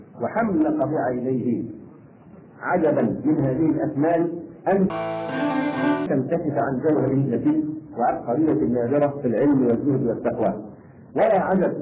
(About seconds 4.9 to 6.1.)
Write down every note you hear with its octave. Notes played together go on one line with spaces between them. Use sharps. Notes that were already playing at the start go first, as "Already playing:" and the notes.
Already playing: A2 E3
A2 E3 C4
D4
C4
D4
E2 B2 C4
D4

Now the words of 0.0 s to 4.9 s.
وحملق بعينيه. عجبا من هذه الأسماء أن